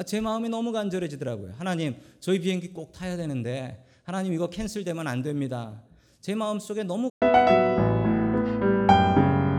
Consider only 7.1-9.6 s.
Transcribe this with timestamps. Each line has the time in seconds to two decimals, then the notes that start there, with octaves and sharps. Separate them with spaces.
7.22 B3 E5
7.34 F#5
7.47 F#3 E5
7.77 A1
8.05 A2
8.34 B3
8.61 G3
8.88 F#2 G5
9.16 C#3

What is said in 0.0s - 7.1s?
제 마음이 너무 간절해지더라고요. 하나님, 저희 비행기 꼭 타야 되는데 하나님 이거 캔슬되면 안 됩니다. 제 마음 속에 너무